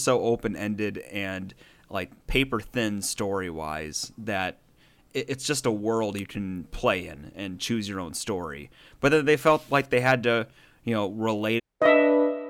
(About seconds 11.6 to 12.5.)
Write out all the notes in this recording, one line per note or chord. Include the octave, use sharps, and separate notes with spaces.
D4 B4 D#5 E5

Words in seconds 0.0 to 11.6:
so open ended and, like, paper thin story wise that it- it's just a world you can play in and choose your own story. But then they felt like they had to, you know, relate